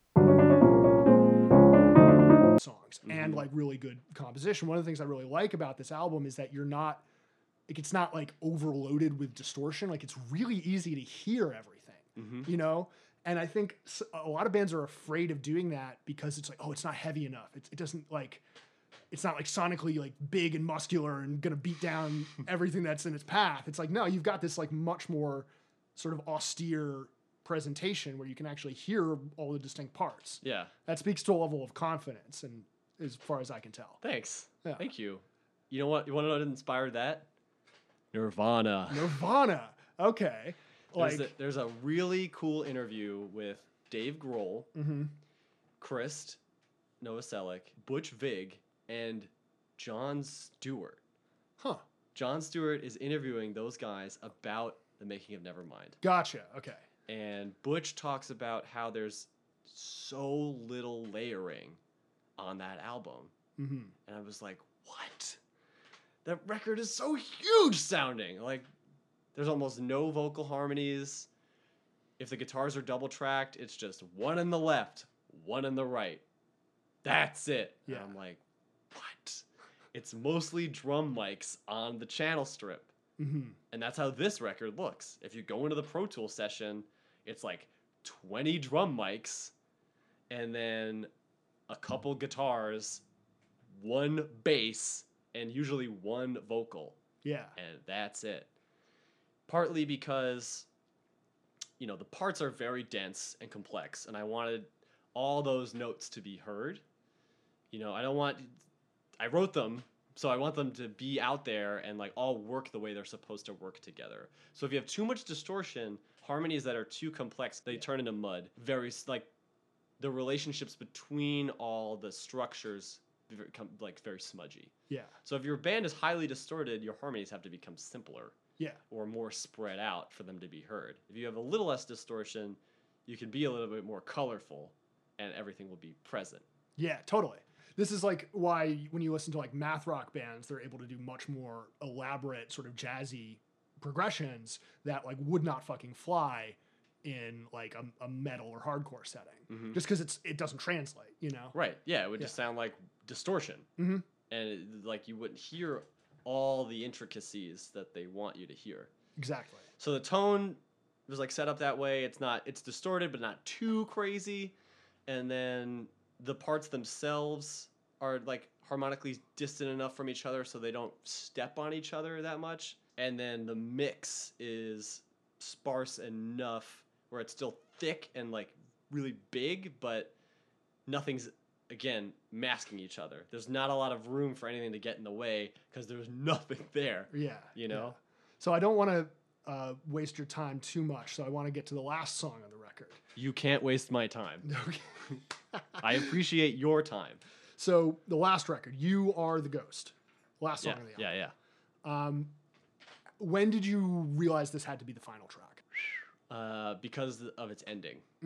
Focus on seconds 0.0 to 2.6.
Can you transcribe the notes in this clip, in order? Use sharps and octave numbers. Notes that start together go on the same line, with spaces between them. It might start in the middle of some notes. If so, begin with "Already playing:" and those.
G2 D3 F#3 D4
C#4
D4
C#4
C2 A#2 F3 A#3 C#4
C#4
A#2 F3 G#3 C4
C#2 C#3 F3 G#3 C#4
D4
F2 D3 F#3 A3 D#4
D4
D4
D#4
A2 F3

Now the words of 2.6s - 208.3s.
songs and like really good composition. One of the things I really like about this album is that you're not like it's not like overloaded with distortion. Like it's really easy to hear everything, you know. And I think a lot of bands are afraid of doing that because it's like, oh, it's not heavy enough. It's, it doesn't like, it's not like sonically like big and muscular and gonna beat down everything that's in its path. It's like, no, you've got this like much more sort of austere presentation where you can actually hear all the distinct parts. Yeah. That speaks to a level of confidence, and as far as I can tell, Thanks. Yeah. Thank you. You know what? You want to know what inspired that? Nirvana. Nirvana. Okay, There's, like a, there's a really cool interview with Dave Grohl, Mm-hmm. Chris Novoselic, Butch Vig, and John Stewart. huh? John Stewart is interviewing those guys about the making of Nevermind. Gotcha. Okay. And Butch talks about how there's so little layering on that album. Mm-hmm. And I was like, what? That record is so huge sounding. Like, there's almost no vocal harmonies. If the guitars are double tracked, it's just one in the left, one in the right. That's it. And Yeah. I'm like, what? It's mostly drum mics on the channel strip. Mm-hmm. And that's how this record looks. If you go into the Pro Tool session, it's like 20 drum mics and then a couple guitars, one bass, and usually one vocal. Yeah. And that's it. Partly because, you know, the parts are very dense and complex, and I wanted all those notes to be heard. You know, I don't want, I wrote them, so I want them to be out there and like all work the way they're supposed to work together. So if you have too much distortion, harmonies that are too complex, they turn into mud. Very, like, the relationships between all the structures become like very smudgy. Yeah. So if your band is highly distorted, your harmonies have to become simpler Yeah. or more spread out for them to be heard. If you have a little less distortion, you can be a little bit more colorful and everything will be present. Yeah, totally. This is like why when you listen to like math rock bands, they're able to do much more elaborate, sort of jazzy progressions that like would not fucking fly in like a, a metal or hardcore setting, just because it's it doesn't translate, you know. Right. Yeah, it would just sound like distortion. Mhm. And it, like you wouldn't hear all the intricacies that they want you to hear. Exactly. So the tone was like set up that way. It's not it's distorted but not too crazy. And then the parts themselves are like harmonically distant enough from each other so they don't step on each other that much. And then the mix is sparse enough where it's still thick and like really big, but nothing's again masking each other. There's not a lot of room for anything to get in the way because there's nothing there. Yeah. You know? yeah. So I don't want to uh, waste your time too much. So I want to get to the last song on the record. You can't waste my time. Okay. I appreciate your time. So the last record, "You Are the Ghost," last song Yeah, on the album. yeah, yeah. When did you realize this had to be the final track? Uh, because of its ending,